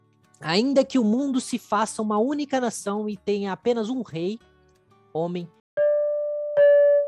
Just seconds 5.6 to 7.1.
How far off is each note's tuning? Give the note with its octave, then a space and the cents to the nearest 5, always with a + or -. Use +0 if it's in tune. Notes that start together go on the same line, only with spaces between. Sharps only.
D5 +10
D5 -30